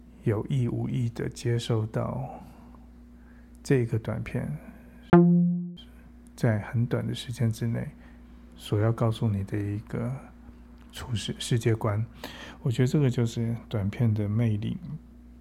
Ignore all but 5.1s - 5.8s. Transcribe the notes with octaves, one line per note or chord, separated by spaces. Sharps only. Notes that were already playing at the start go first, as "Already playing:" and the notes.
F3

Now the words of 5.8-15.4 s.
在很短的时间之内所要告诉你的一个处世世界观。我觉得这个就是短片的魅力，